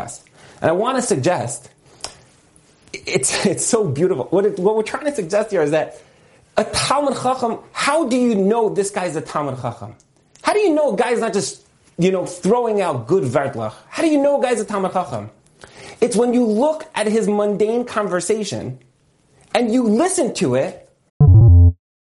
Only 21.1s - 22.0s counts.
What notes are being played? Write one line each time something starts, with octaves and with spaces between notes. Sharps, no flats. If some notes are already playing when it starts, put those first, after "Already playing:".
D3
F#2
A2
A#2
F2